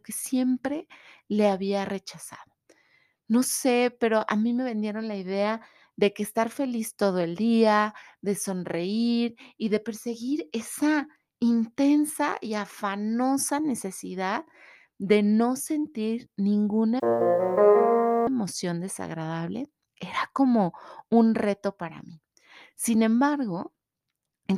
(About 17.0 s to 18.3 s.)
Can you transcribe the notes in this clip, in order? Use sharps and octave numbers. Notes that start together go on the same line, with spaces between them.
A#2
F3
F#3
G#3
A#3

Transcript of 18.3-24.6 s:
emoción desagradable, era como un reto para mí. Sin embargo, en